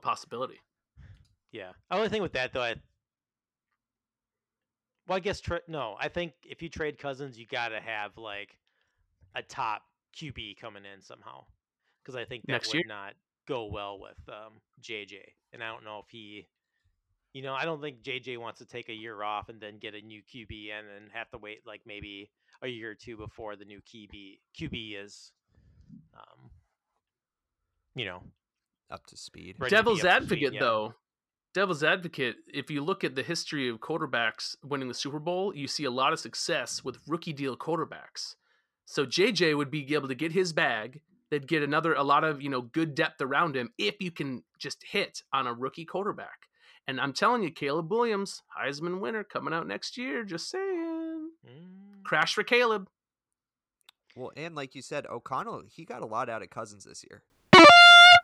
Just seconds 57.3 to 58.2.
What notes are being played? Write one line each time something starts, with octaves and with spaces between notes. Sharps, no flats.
F#4
E4
D5
F5